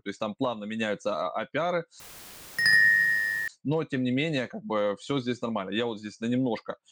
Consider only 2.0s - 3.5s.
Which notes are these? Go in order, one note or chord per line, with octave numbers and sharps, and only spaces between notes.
A#6
A6
A#6